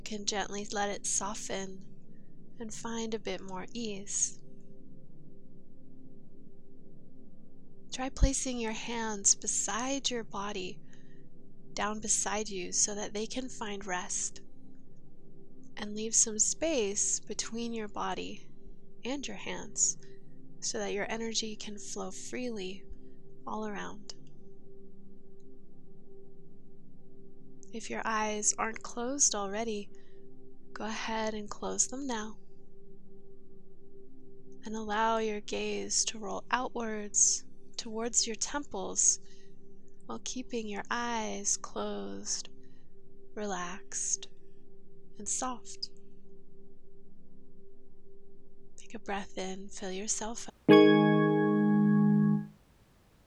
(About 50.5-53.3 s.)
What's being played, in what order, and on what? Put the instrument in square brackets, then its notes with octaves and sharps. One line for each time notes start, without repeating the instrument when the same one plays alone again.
[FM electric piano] D#3 G#3 G#5 C#6 G#6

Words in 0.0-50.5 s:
can gently let it soften and find a bit more ease. Try placing your hands beside your body, down beside you, so that they can find rest. And leave some space between your body and your hands so that your energy can flow freely all around. If your eyes aren't closed already, go ahead and close them now. And allow your gaze to roll outwards towards your temples while keeping your eyes closed, relaxed, and soft. Take a breath in, fill yourself